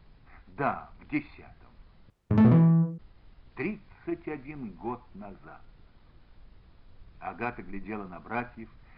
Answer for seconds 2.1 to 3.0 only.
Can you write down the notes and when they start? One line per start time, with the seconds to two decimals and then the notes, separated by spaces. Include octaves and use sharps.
2.31 G#2
2.37 A3
2.44 B2
2.51 E3